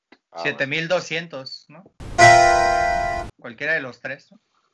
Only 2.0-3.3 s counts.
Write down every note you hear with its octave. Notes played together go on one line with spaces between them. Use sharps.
F4 A#4 B4 E5 F5 G5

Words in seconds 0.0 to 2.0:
Ah, 7200, ¿no?